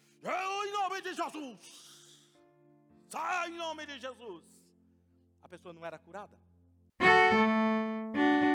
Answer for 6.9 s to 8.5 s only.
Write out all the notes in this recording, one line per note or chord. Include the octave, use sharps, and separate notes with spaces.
F#4 A4
A3
D4 F#4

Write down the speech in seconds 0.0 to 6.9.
em nome de Jesus, sai em nome de Jesus. A pessoa não era curada.